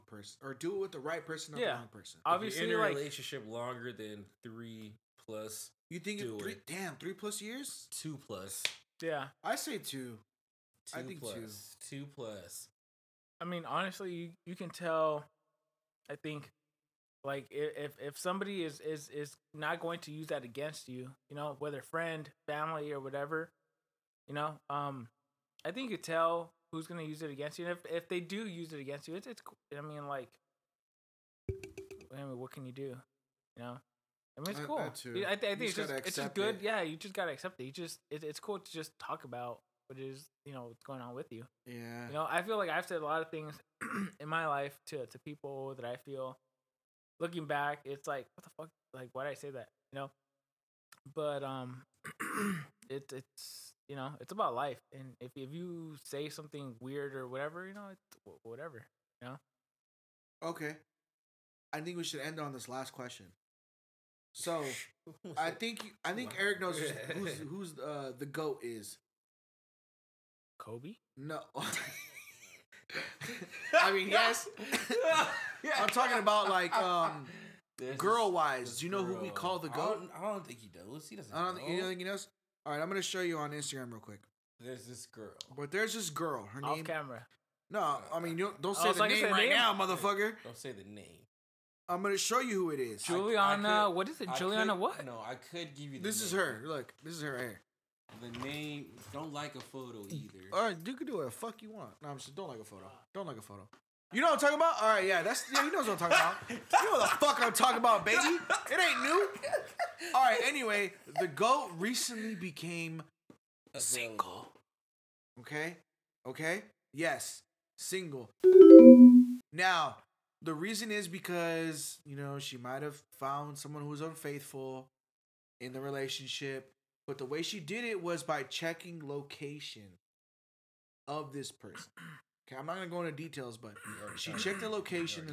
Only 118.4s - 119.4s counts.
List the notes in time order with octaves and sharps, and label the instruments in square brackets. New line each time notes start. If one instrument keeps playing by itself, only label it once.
[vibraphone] F#4
G4
E4
C5
B3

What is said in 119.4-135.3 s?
Now, the reason is because you know she might have found someone who was unfaithful in the relationship, but the way she did it was by checking location of this person. Okay, I'm not gonna go into details, but she checked the location.